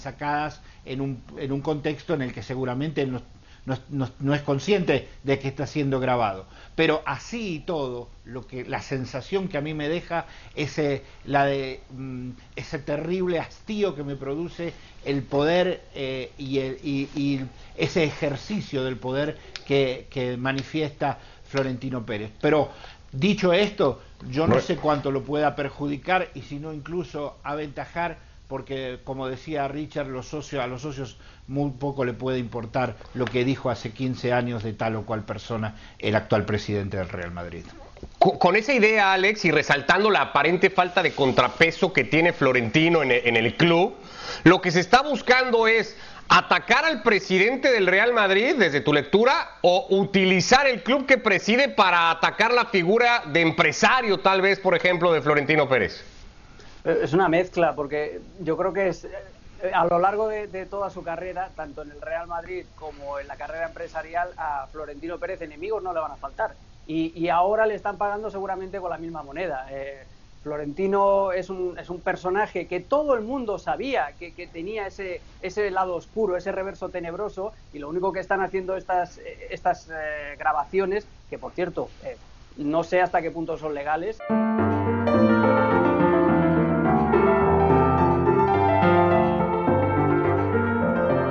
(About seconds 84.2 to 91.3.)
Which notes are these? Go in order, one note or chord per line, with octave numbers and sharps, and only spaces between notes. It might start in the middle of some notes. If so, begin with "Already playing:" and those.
Already playing: D5 F5
A3
G2
A#3
D5
A2 C5
A#4
C4 A4
A4
F2 A#4
D4
F3 D4
E4
E2 F4
E4
A#3 D4
E4
D2 G4
G4
A#4
G3 A4
E5
E1
G5
C3 A5
F2 A5
G3 A5
A5
G5
G2 F5
E5
F3 F5
F5
D2 E5
F3 A4
A4
G1 C5
A4
D3 G4
F4
G2 G4
A4
A#3 A#4
A#4
F1 C5
C5
C3 D5